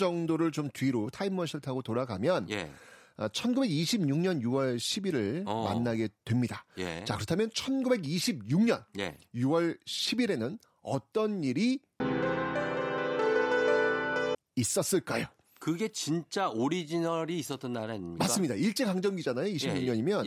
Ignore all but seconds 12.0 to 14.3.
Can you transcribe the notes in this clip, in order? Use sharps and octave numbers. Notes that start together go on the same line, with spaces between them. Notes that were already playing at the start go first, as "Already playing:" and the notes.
Already playing: D2 C3 E3 G#3 C4 B4
C5
D5
C5
B4
A4
B4
B4
D5
B4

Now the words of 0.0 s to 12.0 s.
정도를 좀 뒤로 타임머신을 타고 돌아가면 예. 아, 1926년 6월 10일을 어. 만나게 됩니다. 예. 자, 그렇다면 1926년 예. 6월 10일에는 어떤 일이